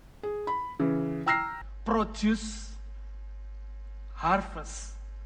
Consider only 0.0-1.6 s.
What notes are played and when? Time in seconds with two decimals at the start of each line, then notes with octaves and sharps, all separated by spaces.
0.23 G#4
0.47 B5
0.79 C#3 E3
1.26 G5 A#5 E6 F6 A#6 C7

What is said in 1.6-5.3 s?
produce harvest.